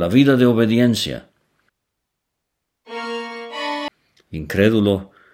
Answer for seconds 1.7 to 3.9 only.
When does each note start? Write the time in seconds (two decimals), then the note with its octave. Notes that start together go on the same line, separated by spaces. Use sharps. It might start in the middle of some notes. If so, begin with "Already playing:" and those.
2.89 A#3 C#6 F6
3.51 D4 D#5 B5 C#6 A6